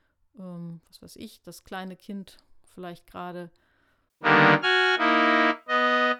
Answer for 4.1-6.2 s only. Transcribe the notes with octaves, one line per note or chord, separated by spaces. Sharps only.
D3 D#3 G3 A#3 B3
F#4 G#5 F6
A#3 D#4 E4
B3 D#5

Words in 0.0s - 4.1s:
ähm, was weiß ich, das kleine Kind vielleicht gerade